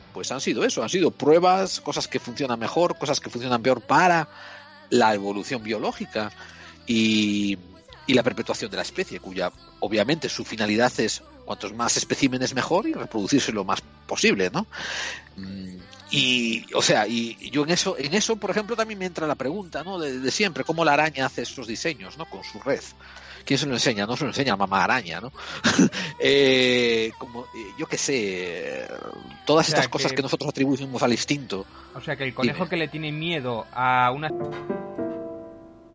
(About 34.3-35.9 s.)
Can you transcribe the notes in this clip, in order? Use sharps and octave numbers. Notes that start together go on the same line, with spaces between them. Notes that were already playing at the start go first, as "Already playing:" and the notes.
Already playing: E3 F4
D3
G3
A#3 E4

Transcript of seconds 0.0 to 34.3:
pues han sido eso, han sido pruebas, cosas que funcionan mejor, cosas que funcionan peor para la evolución biológica y, la perpetuación de la especie, cuya obviamente su finalidad es cuantos más especímenes mejor y reproducirse lo más posible, ¿no? Mm, y, o sea, y yo en eso, en eso, por ejemplo, también me entra la pregunta, ¿no? De, de siempre, cómo la araña hace estos diseños, ¿no? Con su red. ¿Quién se lo enseña? No se lo enseña mamá araña, ¿no? Eh, como, eh, yo qué sé, todas estas cosas que nosotros atribuimos al instinto. O sea, que el conejo que le tiene miedo a una